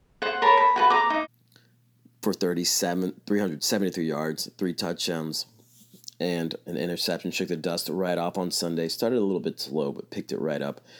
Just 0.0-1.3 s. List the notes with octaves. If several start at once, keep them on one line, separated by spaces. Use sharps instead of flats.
C5 F#5
A#4 C#5 A5 B5
B5
F#4 B4 A5
A#5 D6
D#4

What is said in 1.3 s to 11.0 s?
for 37, 373 yards, three touchdowns, and an interception. Shook the dust right off on Sunday. Started a little bit slow, but picked it right up